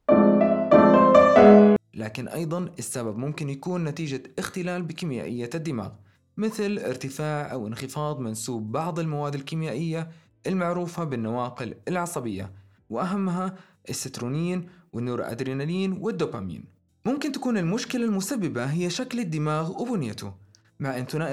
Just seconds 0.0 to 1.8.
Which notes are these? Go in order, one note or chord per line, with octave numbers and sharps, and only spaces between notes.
G#2 F3 A3 C4 D5
E5
G#2 F3 A3 C4 D5
C5
D5
G#2 G#3 B3 E5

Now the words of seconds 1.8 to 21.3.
لكن أيضا السبب ممكن يكون نتيجة اختلال بكيميائية الدماغ. مثل ارتفاع أو انخفاض منسوب بعض المواد الكيميائية المعروفة بالنواقل العصبية وأهمها السترونين والنورأدرينالين والدوبامين. ممكن تكون المشكلة المسببة هي شكل الدماغ وبنيته مع أن ثنائي